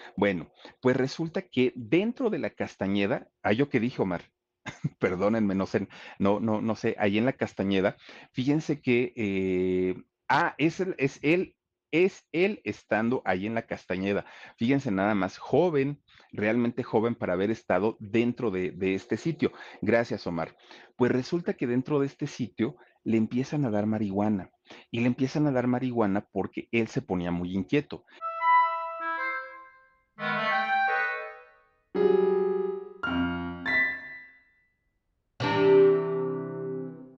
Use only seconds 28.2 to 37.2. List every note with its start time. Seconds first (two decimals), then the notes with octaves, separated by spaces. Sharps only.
28.22 E5
28.41 B5
28.62 E5
29.01 E4
29.18 C5
30.18 D#3 G#3 A3 B3
30.35 A3
30.51 G5
30.88 A4 B4 C#5 D#5
31.95 F#3 G3 G#4
33.03 F2 F6
33.66 A6 B6
35.40 C3 E3 D4